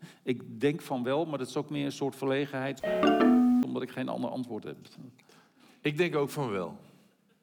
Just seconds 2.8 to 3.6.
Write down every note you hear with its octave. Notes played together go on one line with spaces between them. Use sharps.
F#3 A3 D#5
A3 D4 F#4 F5
B3 D4 E4 A4